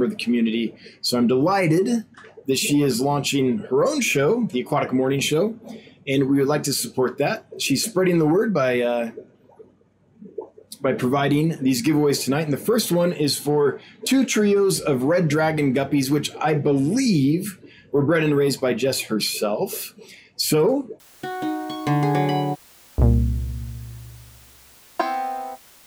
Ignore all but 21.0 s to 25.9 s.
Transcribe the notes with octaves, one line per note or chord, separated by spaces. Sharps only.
F#4
D#4
C#6
D3
G#4
F#3
B5
C2 A#2
B3 C4 E4 G5